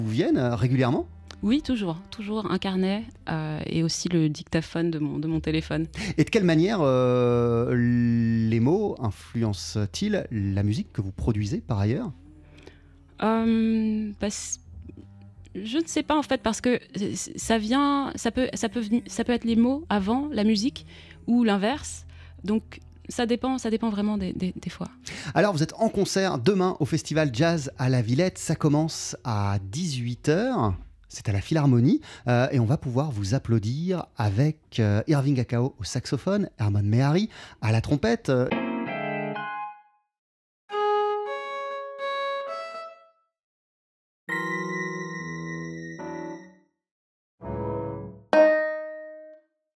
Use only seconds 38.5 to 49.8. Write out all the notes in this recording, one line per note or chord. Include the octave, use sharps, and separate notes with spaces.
F#3 A#3 C4 C#4 E4
D3 G#3 E5 F5 G5
G#5 C6 F#6
G#4
C#5
C#5
E5
E3 F#3 A#4 C6 A#6 B6
E2
E2 F#3 D4 E4
C#2 A2 C#3 E3 F#3
D#4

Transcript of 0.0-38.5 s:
vous viennent régulièrement? Oui, toujours, toujours un carnet euh, et aussi le dictaphone de mon de mon téléphone. Et de quelle manière euh, les mots influencent-ils la musique que vous produisez par ailleurs? Euh, bah, je ne sais pas en fait parce que ça vient, ça peut, ça peut, ça peut être les mots avant la musique ou l'inverse. Donc ça dépend, ça dépend vraiment des, des- des fois. Alors, vous êtes en concert demain au Festival Jazz à la Villette. Ça commence à 18h. C'est à la Philharmonie. Euh, et on va pouvoir vous applaudir avec euh, Irving Akao au saxophone, Herman Mehari à la trompette. Euh,